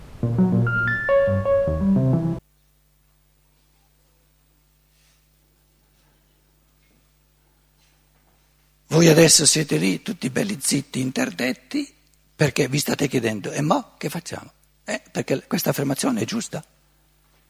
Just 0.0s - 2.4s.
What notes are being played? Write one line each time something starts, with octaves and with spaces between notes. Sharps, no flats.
A#2
F#3
A#2
F6
A6
C#5
G2
C#5
D#2
G3
C3
E3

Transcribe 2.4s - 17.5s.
Voi adesso siete lì tutti belli zitti, interdetti, perché vi state chiedendo, e mo che facciamo? Eh, perché questa affermazione è giusta.